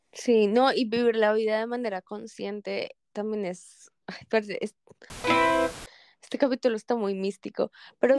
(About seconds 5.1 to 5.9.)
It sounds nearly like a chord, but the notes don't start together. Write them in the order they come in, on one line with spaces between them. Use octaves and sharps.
B4 E4 C4